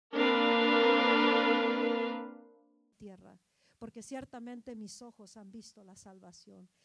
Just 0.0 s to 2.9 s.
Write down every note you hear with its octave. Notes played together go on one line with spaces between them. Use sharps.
A#3 C4 D4 A#4 B4 F5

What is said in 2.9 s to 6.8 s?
tierra, porque ciertamente mis ojos han visto la salvación.